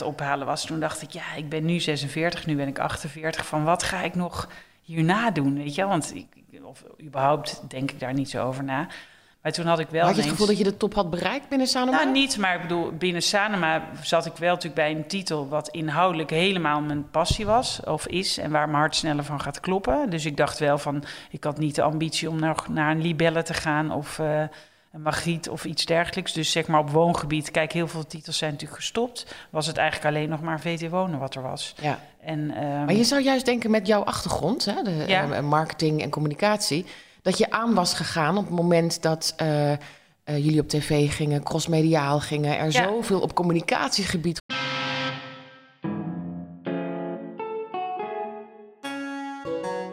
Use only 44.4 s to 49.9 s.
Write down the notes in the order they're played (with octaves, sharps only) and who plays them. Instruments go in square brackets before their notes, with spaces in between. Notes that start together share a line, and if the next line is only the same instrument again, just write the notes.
[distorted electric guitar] C#3 C4
[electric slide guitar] G#2 D3 E3
F2
F3 A3 C#4
A4
F#4
A3 G#4
[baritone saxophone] C#4
[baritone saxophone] E3 [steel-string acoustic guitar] B4 C#5
[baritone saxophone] F#3